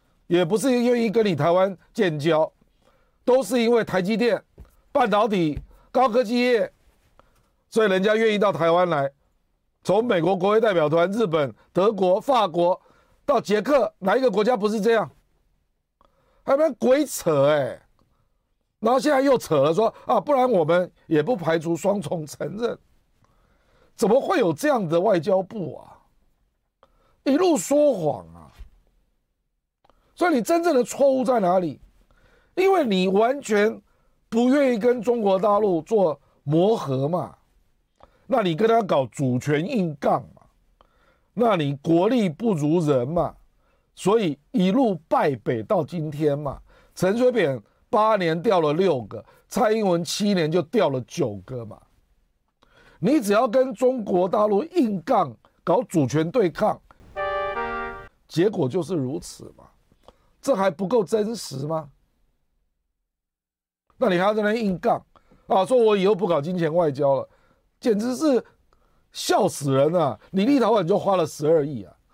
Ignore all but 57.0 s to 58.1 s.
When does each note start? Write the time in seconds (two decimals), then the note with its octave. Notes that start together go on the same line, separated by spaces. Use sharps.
57.17 G4 G#4 D5
57.55 A#3 G4 A#4